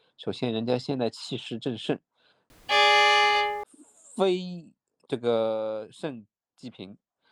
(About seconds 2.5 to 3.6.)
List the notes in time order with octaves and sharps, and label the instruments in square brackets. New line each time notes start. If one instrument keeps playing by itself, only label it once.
[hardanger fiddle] G#4 D5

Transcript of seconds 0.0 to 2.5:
首先，人家现在气势正盛，